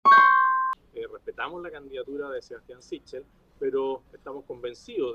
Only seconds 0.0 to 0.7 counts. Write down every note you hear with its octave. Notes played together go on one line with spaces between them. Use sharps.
C#6
G6
C6